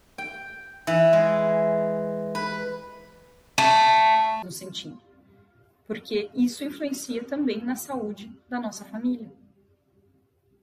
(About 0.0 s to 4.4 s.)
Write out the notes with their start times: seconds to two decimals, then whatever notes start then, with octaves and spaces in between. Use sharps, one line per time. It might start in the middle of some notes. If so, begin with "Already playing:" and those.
0.18 G5
0.87 E3
1.13 G#3
2.35 B4
3.58 A3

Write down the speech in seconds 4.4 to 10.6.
nos sentindo. Porque isso influencia também na saúde da nossa família.